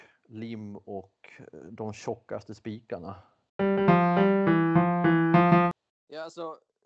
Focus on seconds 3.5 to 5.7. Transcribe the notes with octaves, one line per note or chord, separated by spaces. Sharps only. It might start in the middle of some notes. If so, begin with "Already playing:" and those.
G3
G3
F3
G3
E3
F3
E3
F3
F3